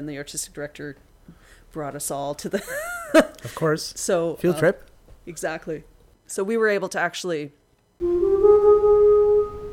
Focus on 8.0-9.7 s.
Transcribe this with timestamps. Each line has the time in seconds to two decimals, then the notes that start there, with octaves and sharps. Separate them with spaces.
8.01 F4
8.20 G4
8.41 G#4
8.62 G#4
8.82 G#4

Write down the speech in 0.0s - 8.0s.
and the artistic director brought us all to the of course, so field uh, trip. Exactly. So we were able to actually